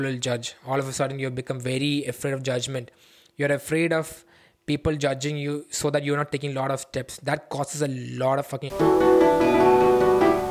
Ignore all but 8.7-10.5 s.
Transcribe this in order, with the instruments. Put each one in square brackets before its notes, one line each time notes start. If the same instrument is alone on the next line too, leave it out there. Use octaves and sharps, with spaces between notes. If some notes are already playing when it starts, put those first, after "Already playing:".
Already playing: [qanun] G3
[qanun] E3 [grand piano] F#4 A4
[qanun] D4 [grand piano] F#4
[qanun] D4 [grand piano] E4
[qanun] B2 [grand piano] E4
[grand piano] E4
[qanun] A3 [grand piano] F#4
[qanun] G3 [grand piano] F#4
[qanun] G3 [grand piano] F#4
[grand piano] E4 G4 [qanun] F#4